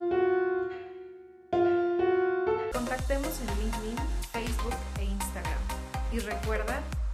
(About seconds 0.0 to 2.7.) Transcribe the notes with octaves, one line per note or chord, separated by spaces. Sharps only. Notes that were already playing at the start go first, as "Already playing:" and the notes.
Already playing: F4
F#4
F4
F#4
A4